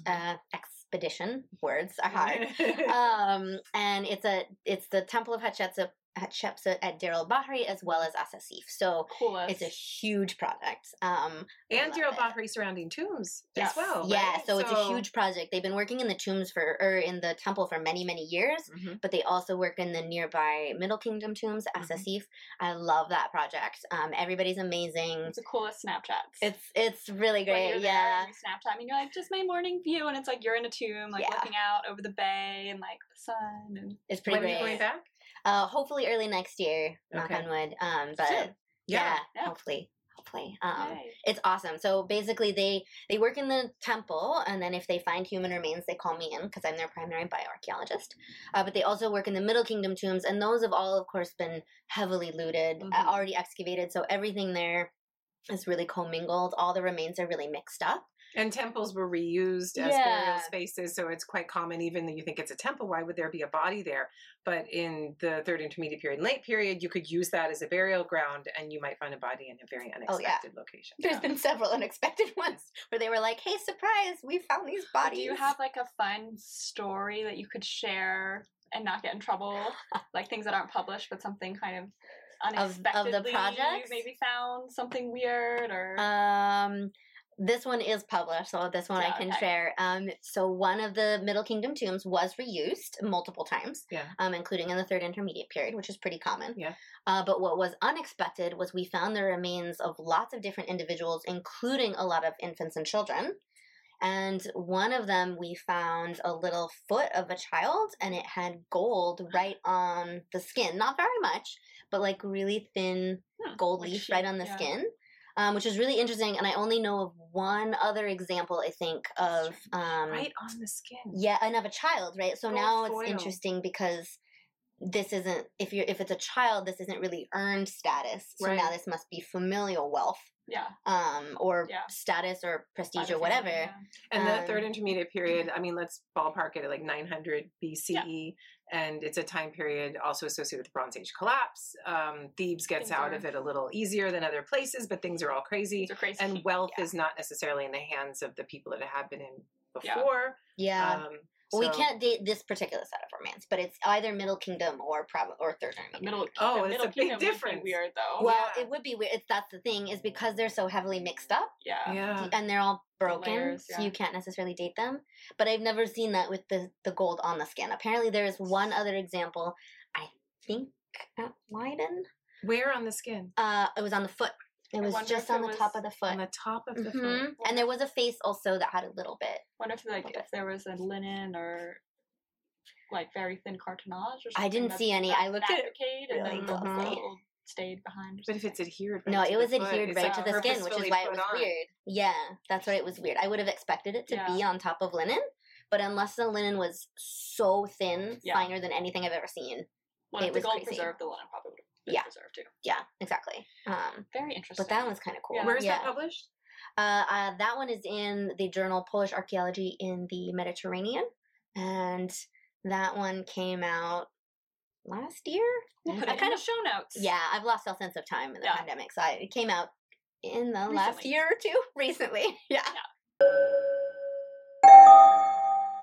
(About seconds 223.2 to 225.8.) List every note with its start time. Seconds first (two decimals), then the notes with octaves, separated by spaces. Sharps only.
223.21 C#5
224.63 E5 G5
224.87 D#6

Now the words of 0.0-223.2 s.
Uh, expedition. Words are hard. um, and it's a it's the Temple of Hatshepsut, At Deir el Bahri as well as Asasif. So Coolest. it's a huge project. Um, and Deir. Bahri surrounding tombs Yes. as well. yeah, right? so, it's a huge project. They've been working in the tombs for or in the temple for many many years. Mhm. But they also work in the nearby Middle Kingdom tombs, Mhm. I love that project. Um, everybody's amazing. It's the coolest Snapchats. It's it's really great. Yeah, Snapchat and you're like, just my morning view, and it's like you're in a tomb, like Yeah. looking out over the bay and like the sun, and it's pretty When are you going back? Uh, hopefully early next year. Knock Okay. on wood. Um, but Soon. yeah, Yeah. hopefully, hopefully. Um, it's awesome. So basically, they they work in the temple, and then if they find human remains, they call me in because I'm their primary bioarchaeologist. Uh, but they also work in the Middle Kingdom tombs, and those have all, of course, been heavily looted, uh, already excavated. So everything there is really commingled. All the remains are really mixed up. And temples were reused as Yeah. burial spaces, so it's quite common. Even though you think it's a temple, why would there be a body there? But in the third intermediate period and late period, you could use that as a burial ground, and you might find a body in a very Oh, yeah. unexpected location. There's been several unexpected ones where they were like, "Hey, surprise! We found these bodies." Do you have like a fun story that you could share and not get in trouble? like things that aren't published, but something kind of unexpected? of the project. you maybe found something weird or Um, this one is published, so this one Yeah, I can okay. share. Um, so one of the Middle Kingdom tombs was reused multiple times, Yeah. um, including in the Third Intermediate period, which is pretty common. Yeah. Uh, but what was unexpected was we found the remains of lots of different individuals, including a lot of infants and children. And one of them, we found a little foot of a child, and it had gold right on the skin. Not very much, but like really thin Hmm, gold leaf right on the yeah. skin, um, which is really interesting. And I only know of one other example, I think, of um, Right on the skin. yeah, and of a child, right? So Gold now foil. it's interesting because this isn't if you're if it's a child, this isn't really earned status. So Right. now this must be familial wealth, yeah, um, or Yeah. status or prestige other or whatever. family, yeah. And the Um, third intermediate period, I mean, let's ballpark it at like 900 BCE, and it's a time period also associated with the Bronze Age collapse. Um, Thebes gets Things out are- of it a little easier than other places, but things are all crazy. Are crazy. And wealth Yeah. is not necessarily in the hands of the people that it had been in Yeah. before. Yeah. Um, well, we can't date this particular set of romance, but it's either Middle Kingdom or Prov- or Third Intermediate. middle. Oh, the it's middle a big kingdom would be difference. Weird though. well, yeah. it would be weird. It's that's the thing is because they're so heavily mixed up. yeah. Yeah. and they're all broken, layers, so you can't necessarily date them. But I've never seen that with the the gold on the skin. Apparently, there is one other example. I think at Leiden. Where on the skin? Uh, it was on the foot. It was just on it the was top of the foot. On the top of the foot. Mhm. And there was a face also that had a little bit. Wonder if like if there was a linen or like very thin cartonnage or something. I didn't see any. I looked at it decayed and really then the closely. gold stayed behind. But if it's adhered, right No, to it the was foot, adhered it's right to the skin, which is why it was on. weird. Yeah, that's why it was weird. I would have expected it to be on top of linen, but unless the linen was so thin, Yeah. finer than anything I've ever seen, well, it if the was gold crazy. preserved, the linen probably would have been Yeah. preserved too. Yeah, exactly. Um, Very interesting. but that one's kind of cool. Yeah. Where's yeah. that published? Uh, uh, that one is in the journal Polish Archaeology in the Mediterranean, and that one came out last year. we'll put I it kind in of the show notes. yeah, I've lost all sense of time in the Yeah. pandemic, so I, it came out in the last year or two. Recently, yeah, Yeah.